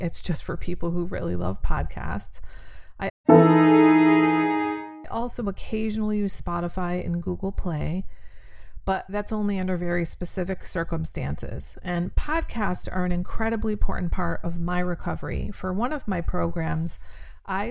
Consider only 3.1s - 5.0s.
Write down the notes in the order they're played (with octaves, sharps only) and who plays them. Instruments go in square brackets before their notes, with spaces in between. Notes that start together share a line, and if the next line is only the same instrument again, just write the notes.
[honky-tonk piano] E3 A4 [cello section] D#4 G#4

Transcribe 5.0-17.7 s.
also occasionally use Spotify and Google Play but that's only under very specific circumstances. And podcasts are an incredibly important part of my recovery. For one of my programs, I